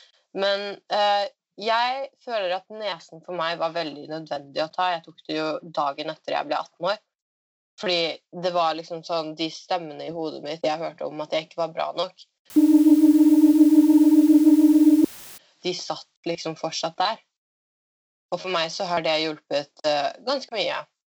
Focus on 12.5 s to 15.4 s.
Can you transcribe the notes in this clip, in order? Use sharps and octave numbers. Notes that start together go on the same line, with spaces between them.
D4 D#4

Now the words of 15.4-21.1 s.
de satt liksom fortsatt der. Og for meg så har det hjulpet uh, ganske mye.